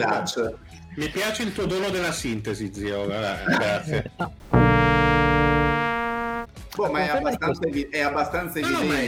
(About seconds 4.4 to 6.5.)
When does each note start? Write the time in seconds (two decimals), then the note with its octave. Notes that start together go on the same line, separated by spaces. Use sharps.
4.54 B1 D3 A#3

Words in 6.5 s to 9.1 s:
Boh, ma è abbastanza, evi- è abbastanza no, evidente.